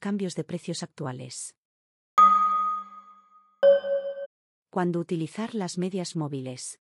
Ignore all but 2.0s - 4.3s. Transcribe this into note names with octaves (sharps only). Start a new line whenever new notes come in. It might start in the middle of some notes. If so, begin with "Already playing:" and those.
D#6
C#5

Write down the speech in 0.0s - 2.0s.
cambios de precios actuales.